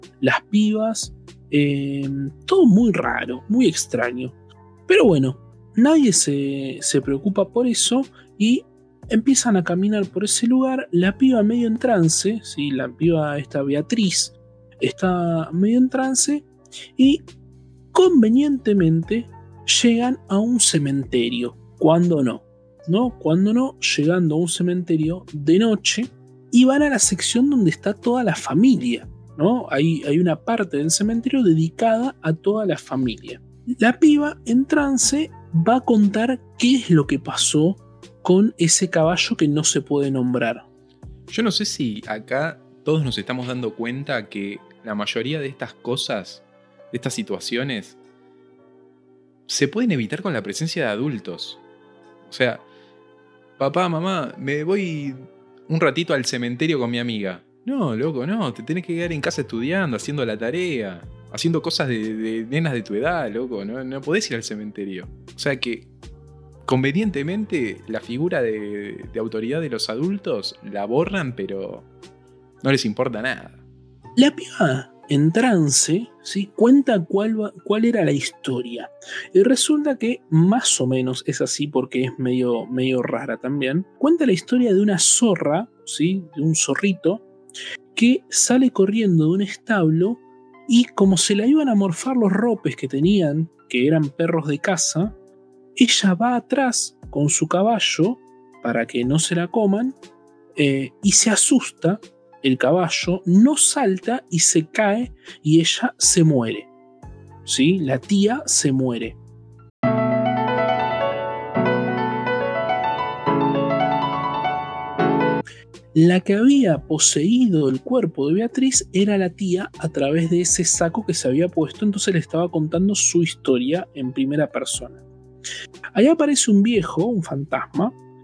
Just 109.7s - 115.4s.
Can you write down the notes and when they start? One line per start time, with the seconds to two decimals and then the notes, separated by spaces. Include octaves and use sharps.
109.83 B2 A3 E5
109.98 E5
110.12 E5
110.26 F#5
110.37 A4
110.48 B4
110.58 E5
110.68 F#5
110.79 A5
110.91 E5
111.01 C#5
111.12 C#5
111.55 B2 F#3 A3 E5
111.65 B4
111.87 F#4
111.97 A4
112.11 A4
112.26 B4
112.41 C#5
112.55 E5
112.69 F#5
112.84 A5
112.98 B5
113.26 C#3 E3 A3 B5
113.41 A5
113.55 C#5
113.70 E5
113.80 F#5
113.91 A5
114.02 B5
114.13 C#6
114.23 B5
114.34 A5
114.44 F#5
114.98 C#3 E3 A3 F#4
115.09 A4
115.20 B4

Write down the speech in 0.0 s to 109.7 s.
las pibas. Eh, todo muy raro, muy extraño. Pero bueno, nadie se, se preocupa por eso y empiezan a caminar por ese lugar, la piba medio en trance, ¿sí? la piba esta Beatriz está medio en trance y convenientemente llegan a un cementerio, cuando no, ¿no? Cuando no, llegando a un cementerio de noche y van a la sección donde está toda la familia, ¿no? Hay, hay una parte del cementerio dedicada a toda la familia. La piba en trance va a contar qué es lo que pasó con ese caballo que no se puede nombrar. Yo no sé si acá todos nos estamos dando cuenta que la mayoría de estas cosas, de estas situaciones, se pueden evitar con la presencia de adultos. O sea, papá, mamá, me voy un ratito al cementerio con mi amiga. No, loco, no, te tenés que quedar en casa estudiando, haciendo la tarea, haciendo cosas de, nenas de tu edad, loco, no, no podés ir al cementerio. O sea que convenientemente la figura de, autoridad de los adultos la borran, pero no les importa nada. La piba en trance ¿sí? cuenta cuál, era la historia. Y resulta que más o menos es así porque es medio, medio rara también. Cuenta la historia de una zorra, ¿sí? de un zorrito, que sale corriendo de un establo y como se la iban a morfar los ropes que tenían, que eran perros de casa, ella va atrás con su caballo para que no se la coman eh, y se asusta, el caballo no salta y se cae y ella se muere. ¿Sí? La tía se muere.